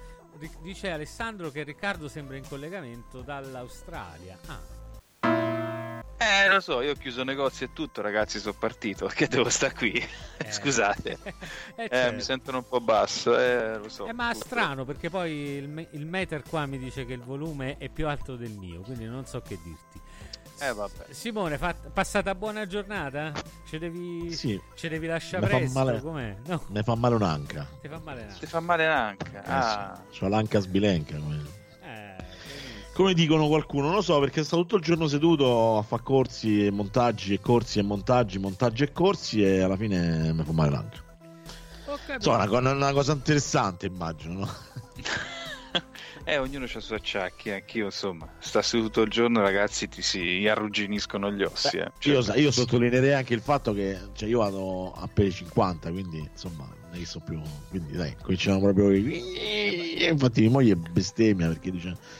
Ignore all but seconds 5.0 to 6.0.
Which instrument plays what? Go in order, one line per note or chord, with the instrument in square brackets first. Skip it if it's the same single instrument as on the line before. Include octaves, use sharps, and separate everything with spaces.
[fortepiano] A#2 E4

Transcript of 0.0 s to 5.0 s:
Dice Alessandro che Riccardo sembra in collegamento dall'Australia. Ah,